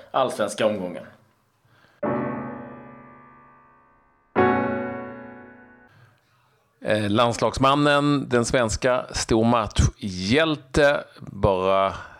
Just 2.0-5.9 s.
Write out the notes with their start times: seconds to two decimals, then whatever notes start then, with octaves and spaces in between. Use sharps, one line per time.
2.03 C#2 B2 A3 D4
4.36 B2 A3 C#4 F#4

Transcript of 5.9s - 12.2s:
Eh, landslagsmannen, den svenska stormatchhjälte, bara